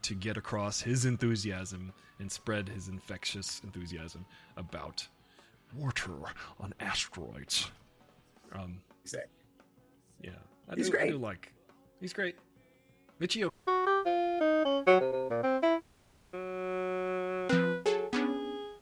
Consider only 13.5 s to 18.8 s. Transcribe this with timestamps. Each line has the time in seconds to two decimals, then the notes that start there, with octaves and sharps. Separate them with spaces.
13.67 F#4
13.86 G4
14.05 F4
14.40 D#4
14.65 C#4
14.86 F#3
15.00 C3
15.12 C3
15.30 A#2
15.43 C4
15.63 E4
16.34 F#3
17.49 F3 C4 B4
17.86 F#3 G#4 A4
18.13 B3 C#4 D4 G#4